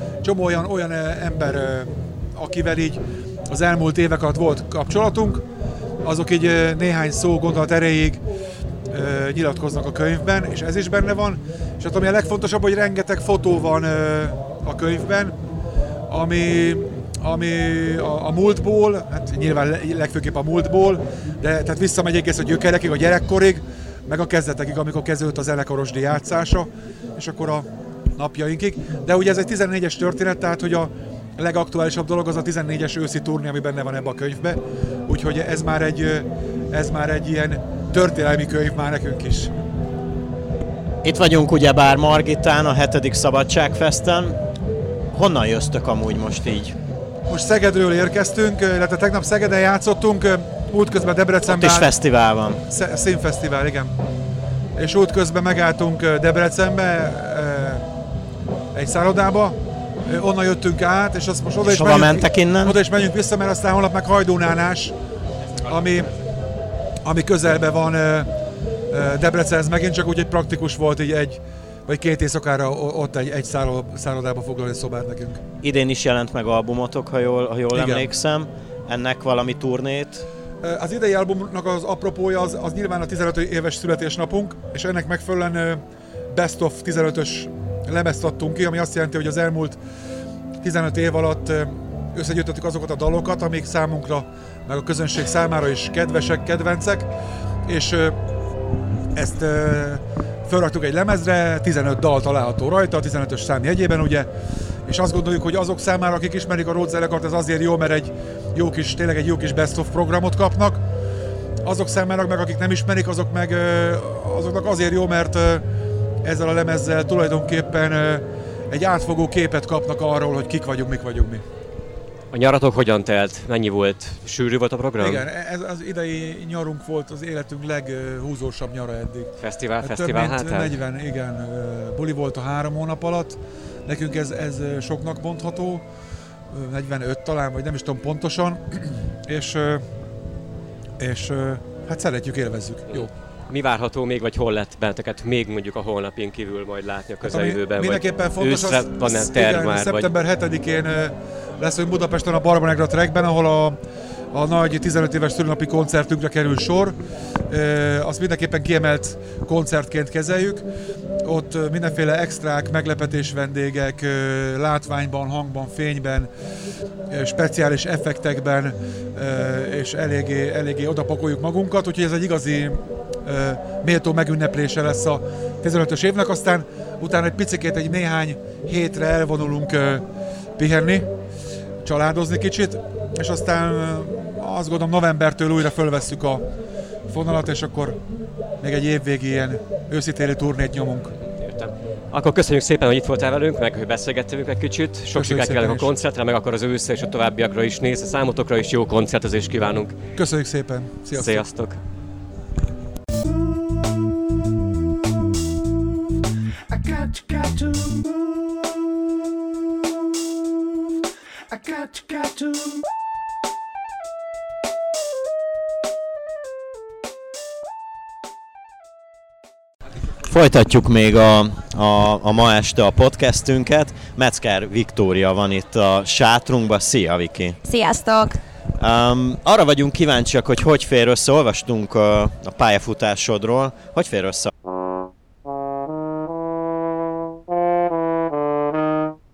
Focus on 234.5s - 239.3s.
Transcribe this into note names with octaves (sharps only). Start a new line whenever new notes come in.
F#2
C#3
D#3
E3
F3
E3
D3
D#3